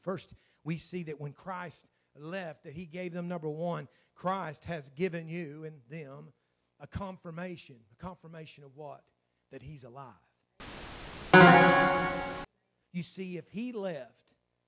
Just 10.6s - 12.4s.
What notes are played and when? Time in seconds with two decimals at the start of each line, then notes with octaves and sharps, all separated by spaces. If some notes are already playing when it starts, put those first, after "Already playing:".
11.34 F#3
11.40 F3
11.47 C4
11.54 C#4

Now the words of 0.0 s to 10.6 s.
First, we see that when Christ left, that he gave them number one, Christ has given you and them a confirmation. A confirmation of what? That he's alive.